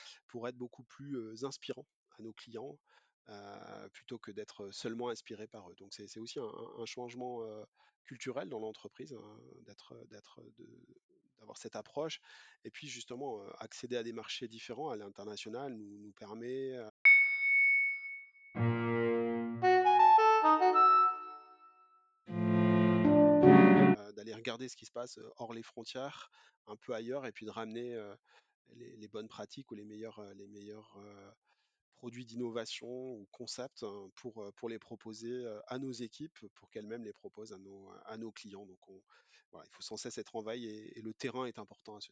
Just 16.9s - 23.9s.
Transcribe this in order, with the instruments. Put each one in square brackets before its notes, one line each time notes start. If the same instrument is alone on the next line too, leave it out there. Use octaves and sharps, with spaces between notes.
[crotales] C#7
[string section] A#2
[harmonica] F#4
G#5
A5
A4
D#4
F#4
E6
[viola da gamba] A2 F3
[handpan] D4
[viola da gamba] C#3 F#3 A3 [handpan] G3 F#4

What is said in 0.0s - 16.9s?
pour être beaucoup plus, heu, inspirant à nos clients, plutôt que d'être seulement inspiré par eux. Donc c'est aussi un changement, heu, culturel dans l'entreprise, hein, d'être, d'avoir cette approche et puis justement, heu, accéder à des marchés différents à l'international nous permet,